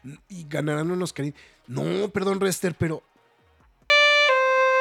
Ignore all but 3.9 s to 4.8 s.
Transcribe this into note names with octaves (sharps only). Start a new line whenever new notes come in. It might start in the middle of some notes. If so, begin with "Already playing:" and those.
Already playing: D5
C5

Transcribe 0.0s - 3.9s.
Y ganarán unos cariños. No, perdón, Rester, pero.